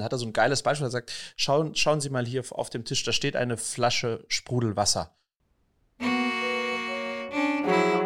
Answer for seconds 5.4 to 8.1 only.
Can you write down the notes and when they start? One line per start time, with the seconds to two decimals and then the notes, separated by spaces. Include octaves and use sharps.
6.00 A#3 B3 F#4
6.41 B4
6.88 C#5
7.31 C#4 D4
7.65 F3 F#3 E4 G#4